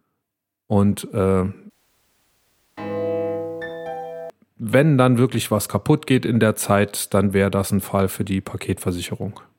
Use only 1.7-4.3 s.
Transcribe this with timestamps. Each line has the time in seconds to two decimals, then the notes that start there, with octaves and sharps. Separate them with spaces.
2.77 G#2 E3 C4
3.62 A6
3.86 E5 G5